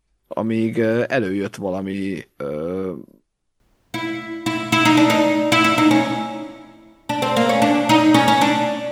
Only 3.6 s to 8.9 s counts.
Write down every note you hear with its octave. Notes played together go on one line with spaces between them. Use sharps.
E4
E4
E4
D#4
D4
D#4
E4
E4
D#4
C#4
D4
C4
A#3
C#4
D4
D#4
C#4
C#4
D4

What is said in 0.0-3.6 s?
amíg előjött valami ö,